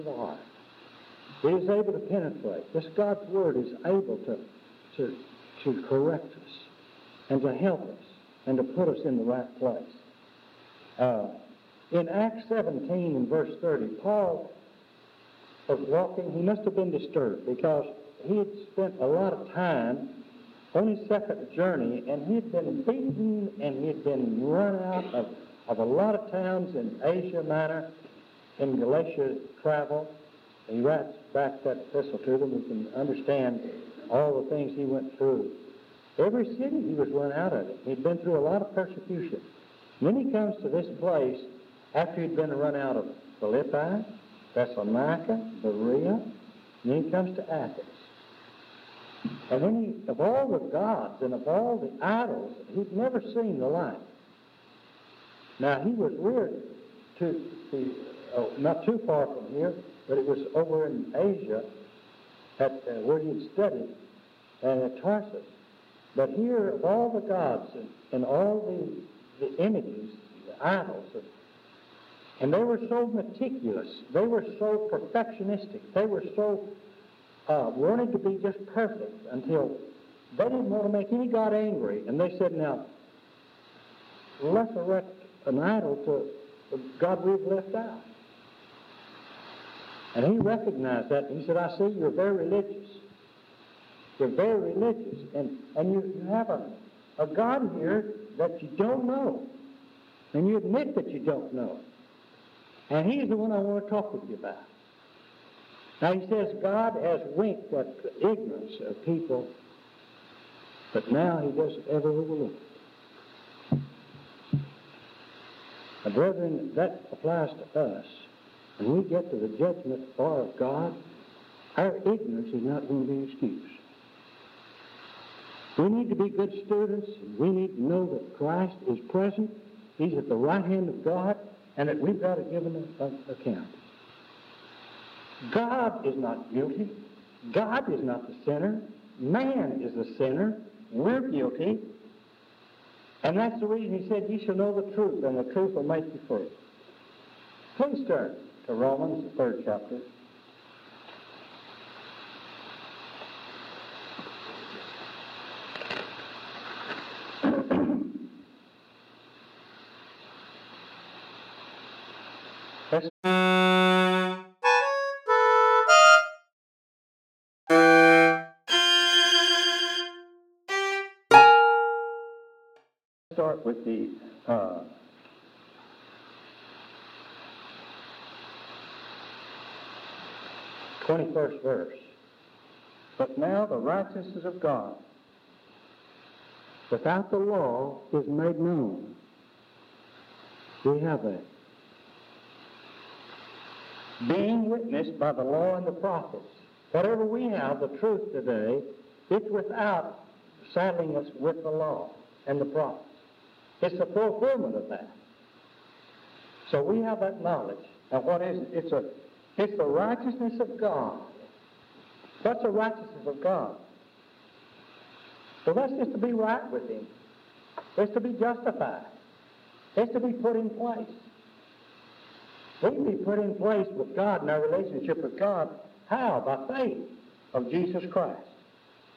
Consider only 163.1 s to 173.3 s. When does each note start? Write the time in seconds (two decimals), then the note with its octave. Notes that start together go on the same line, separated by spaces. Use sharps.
163.25 F#3
164.64 B4 G#5 A5 C#6
164.81 C#5
165.28 A4 B4
165.88 D#5 F5 F6
167.70 E3 G5
168.70 F4 G6 G#6
170.69 G4
171.31 A#4 G#5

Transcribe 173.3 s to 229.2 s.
start with the uh, twenty-first verse. But now the righteousness of God without the law is made known. We have that. Being witnessed by the law and the prophets. Whatever we have, the truth today, it's without saddling us with the law and the prophets. It's the fulfillment of that. So we have that knowledge. Now what is it? It's, a, it's the righteousness of God. What's the righteousness of God? So that's just to be right with Him. It's to be justified. It's to be put in place. We can be put in place with God in our relationship with God. How? By faith of Jesus Christ.